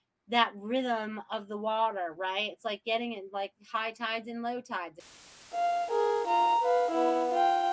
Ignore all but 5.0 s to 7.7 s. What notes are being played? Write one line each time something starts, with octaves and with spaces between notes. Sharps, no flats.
F5
G#4 A#4
F4 A#5
B4 F5
B3 E4
F4 G5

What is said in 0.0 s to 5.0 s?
that rhythm of the water, right? It's like getting in like high tides and low tides.